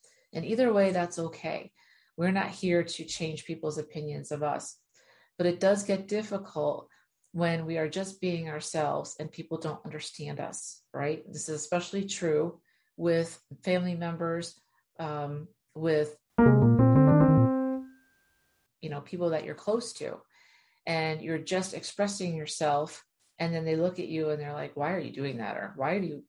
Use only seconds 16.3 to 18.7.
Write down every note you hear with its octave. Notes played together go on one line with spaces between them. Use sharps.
A#3
C3 G#3
A#2 A#3
A#2 C4
D3 C4
D#3 D4
C4
D#3
A#2